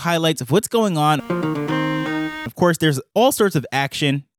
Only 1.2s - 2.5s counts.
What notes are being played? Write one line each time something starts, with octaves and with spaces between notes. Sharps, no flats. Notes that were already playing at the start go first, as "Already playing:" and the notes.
Already playing: A#3
F3
D#3
D3
D#3 C4
D#3 D#4